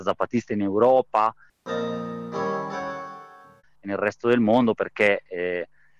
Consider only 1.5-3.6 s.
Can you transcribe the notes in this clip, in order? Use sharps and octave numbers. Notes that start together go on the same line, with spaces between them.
F2 A#2 D#4 F5 A5 A#5
D#3 G3 C#4 E4 C#5
A4 C#5 F#5 G5